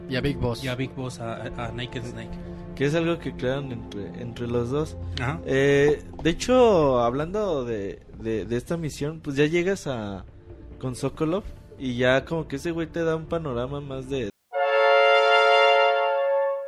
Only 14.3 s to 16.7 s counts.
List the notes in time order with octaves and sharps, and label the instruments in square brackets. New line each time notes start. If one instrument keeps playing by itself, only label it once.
[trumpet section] A4 A#4 F5 [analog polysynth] C#5 A5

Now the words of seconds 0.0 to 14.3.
Y a Big Boss. y a Big Boss, a, a Naked Snake. Que es algo que crean entre, entre los dos. Ajá. Eh, de hecho, hablando de, de, de esta misión, pues ya llegas a con Sokolov y ya como que ese güey te da un panorama más de,